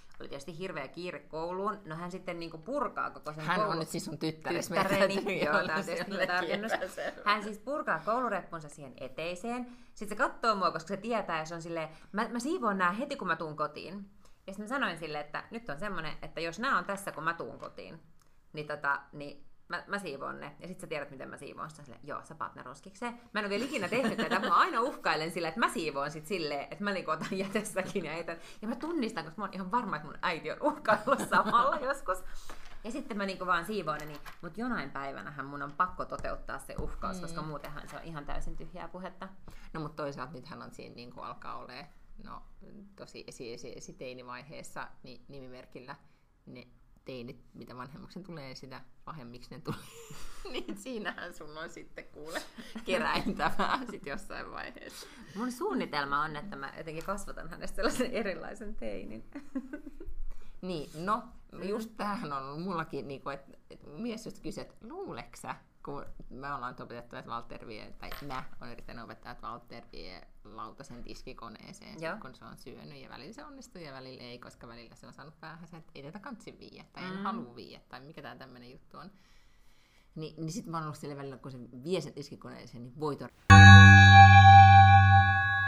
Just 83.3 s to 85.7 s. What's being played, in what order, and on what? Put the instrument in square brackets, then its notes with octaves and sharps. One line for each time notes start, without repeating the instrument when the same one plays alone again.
[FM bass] G2 [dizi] G5 [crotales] C#6 F#6 G#6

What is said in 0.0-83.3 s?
oli tietysti hirveä kiire kouluun. No hän sitten niin purkaa koko sen Hän koulu- on nyt siis sun tyttäres. tyttäreni. Joo, tämä on tietysti tarkennus. Hän siis purkaa koulureppunsa siihen eteiseen. Sitten se katsoo mua, koska se tietää, ja se on silleen, mä, mä siivoon nämä heti, kun mä tuun kotiin. Ja sitten mä sanoin sille, että nyt on semmoinen, että jos nämä on tässä, kun mä tuun kotiin, niin, tota, niin mä, mä siivoon ne. Ja sitten sä tiedät, miten mä siivoon sitä. Sille, Joo, sä paat ne roskikseen. Mä en ole vielä ikinä tehnyt tätä. Mä aina uhkailen sillä, että mä siivoon sit silleen, että mä niinku otan jätessäkin ja etän. Ja mä tunnistan, koska mä oon ihan varma, että mun äiti on uhkaillut samalla joskus. Ja sitten mä niinku vaan siivoon ne, niin, mutta jonain päivänähän mun on pakko toteuttaa se uhkaus, koska muutenhan se on ihan täysin tyhjää puhetta. No mutta toisaalta nythän on siinä niin kuin alkaa olemaan no, tosi esi, esi, esi teinivaiheessa niin nimimerkillä ne teinit, mitä vanhemmaksi ne tulee, sitä pahemmiksi ne tulee. niin siinähän sun on sitten kuule keräintävää sit jossain vaiheessa. Mun suunnitelma on, että mä jotenkin kasvatan hänestä sellaisen erilaisen teinin. Niin, no, just tämähän on ollut mullakin, niin kuin, että, että mies just kysyi, että luuleksä, kun me ollaan nyt opetettu, että Walter vie, tai mä olen yrittänyt opettaa, että Walter vie lautasen tiskikoneeseen, Joo. kun se on syönyt, ja välillä se onnistuu ja välillä ei, koska välillä se on saanut päähän että ei tätä kantsi viiä, tai en Mm. halua viiä, tai mikä tämä tämmöinen juttu on. Niin, niin sitten mä oon ollut sille välillä, kun se vie sen tiskikoneeseen, niin voiton